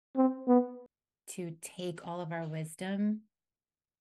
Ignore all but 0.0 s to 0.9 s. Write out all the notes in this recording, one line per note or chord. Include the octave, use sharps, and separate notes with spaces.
C4
B3